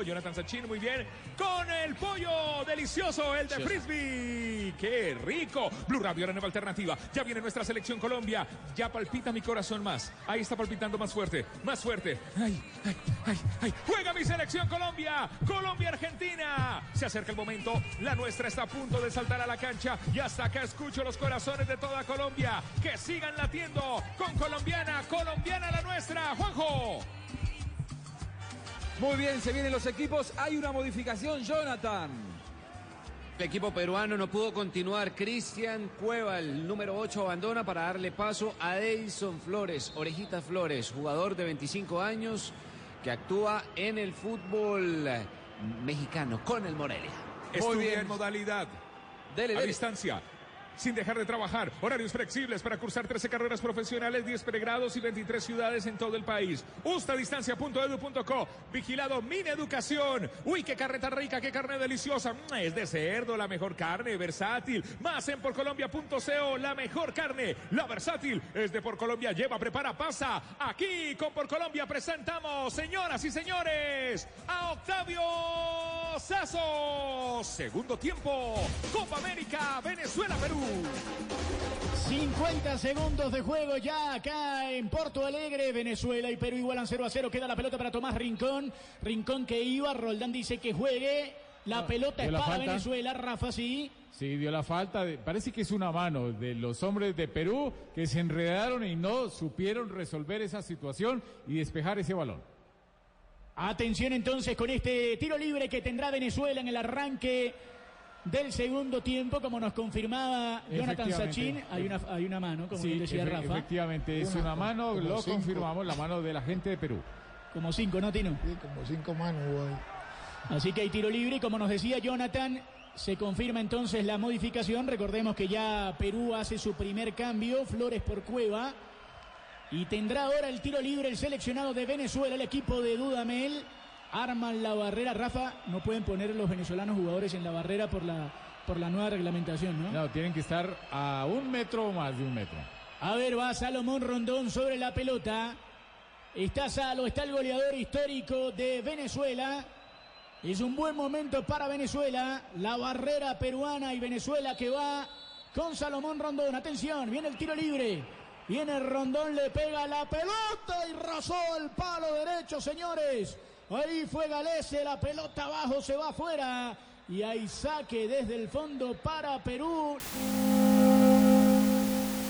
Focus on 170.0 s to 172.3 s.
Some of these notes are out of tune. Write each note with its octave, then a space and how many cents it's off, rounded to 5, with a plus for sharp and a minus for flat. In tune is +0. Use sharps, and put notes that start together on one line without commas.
G#3 +0 C4 +0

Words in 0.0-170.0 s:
Jonathan Sachin muy bien. Con el pollo delicioso, el de frisbee. Qué rico. Blue Radio, la nueva alternativa. Ya viene nuestra selección Colombia. Ya palpita mi corazón más. Ahí está palpitando más fuerte. Más fuerte. Ay, ay, ay, ay. Juega mi selección Colombia. Colombia, Argentina. Se acerca el momento. La nuestra está a punto de saltar a la cancha. Y hasta acá escucho los corazones de toda Colombia. Que sigan latiendo con colombiana. Colombiana la nuestra. Juanjo. Muy bien, se vienen los equipos. Hay una modificación, Jonathan. El equipo peruano no pudo continuar. Cristian Cueva, el número 8, abandona para darle paso a Edison Flores, Orejita Flores, jugador de 25 años que actúa en el fútbol mexicano con el Morelia. Estudia en modalidad. Dele, a dele. distancia. Sin dejar de trabajar. Horarios flexibles para cursar 13 carreras profesionales, 10 pregrados y 23 ciudades en todo el país. Ustadistancia.edu.co. Vigilado Mini Educación. Uy, qué carreta rica, qué carne deliciosa. Mm, Es de cerdo, la mejor carne, versátil. Más en porcolombia.co, la mejor carne, la versátil. Es de Por Colombia. Lleva, prepara, pasa. Aquí con Por Colombia presentamos, señoras y señores, a Octavio Sazo. Segundo tiempo. Copa América, Venezuela, Perú. 50 segundos de juego ya acá en Porto Alegre, Venezuela y Perú igualan 0 a 0. Queda la pelota para Tomás Rincón. Rincón que iba, Roldán dice que juegue. La No, pelota es la para falta. Venezuela, Rafa sí. Sí, dio la falta. de- parece que es una mano de los hombres de Perú que se enredaron y no supieron resolver esa situación y despejar ese balón. Atención entonces con este tiro libre que tendrá Venezuela en el arranque del segundo tiempo, como nos confirmaba Jonathan. Sachin. Hay una, hay una mano, como Sí, decía efe- Rafa. efectivamente, es Una, una mano, como lo cinco. confirmamos, la mano de la gente de Perú. Como cinco, ¿no, Tino? Sí, como cinco manos, güey. Así que hay tiro libre y como nos decía Jonathan, se confirma entonces la modificación. Recordemos que ya Perú hace su primer cambio, Flores por Cueva. Y tendrá ahora el tiro libre el seleccionado de Venezuela, el equipo de Dudamel. Arman la barrera. Rafa, no pueden poner los venezolanos jugadores en la barrera por la, por la nueva reglamentación, ¿no? No, tienen que estar a un metro o más de un metro. A ver, va Salomón Rondón sobre la pelota. Está Salo, está el goleador histórico de Venezuela. Es un buen momento para Venezuela. La barrera peruana y Venezuela que va con Salomón Rondón. Atención, viene el tiro libre. Viene Rondón, le pega la pelota y rasó el palo derecho, señores. Ahí fue Galese, la pelota abajo se va afuera. Y hay saque desde el fondo para Perú.